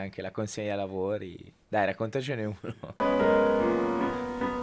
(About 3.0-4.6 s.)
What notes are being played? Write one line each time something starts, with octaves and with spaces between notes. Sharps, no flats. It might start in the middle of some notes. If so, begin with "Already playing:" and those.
Already playing: G#3 B3 C#4 B4 C#5
G#3 A#4
A#2
B3
B3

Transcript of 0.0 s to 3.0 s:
anche la consegna lavori? Dai, raccontacene uno.